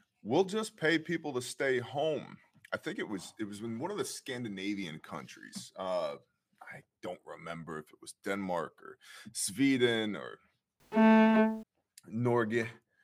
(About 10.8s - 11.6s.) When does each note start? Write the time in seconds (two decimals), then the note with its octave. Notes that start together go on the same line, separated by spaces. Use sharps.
10.94 A3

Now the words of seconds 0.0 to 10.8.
we'll just pay people to stay home. I think it was it was in one of the Scandinavian countries. Uh, I don't remember if it was Denmark or Sweden or